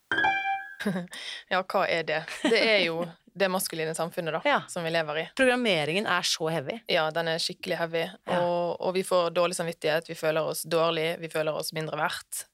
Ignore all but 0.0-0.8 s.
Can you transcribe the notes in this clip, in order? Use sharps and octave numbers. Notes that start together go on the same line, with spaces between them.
G6
G#6
G5